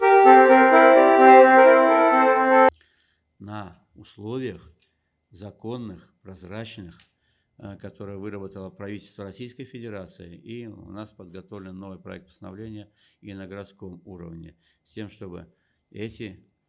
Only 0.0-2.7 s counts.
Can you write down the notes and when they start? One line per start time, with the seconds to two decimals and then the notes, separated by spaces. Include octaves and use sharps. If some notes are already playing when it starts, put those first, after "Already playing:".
0.02 G4 A#4
0.25 C4 A4
0.49 C4 A#4
0.72 E4 A#4
0.95 G4 D5
1.18 C4
1.26 C5
1.42 C4
1.57 A#4
1.65 E4
1.89 A4 A#4
2.12 C4
2.20 C5
2.35 C4
2.50 A4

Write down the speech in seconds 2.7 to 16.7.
на условиях законных, прозрачных, которое выработало правительство Российской Федерации, и у нас подготовлен новый проект постановления и на городском уровне, с тем, чтобы эти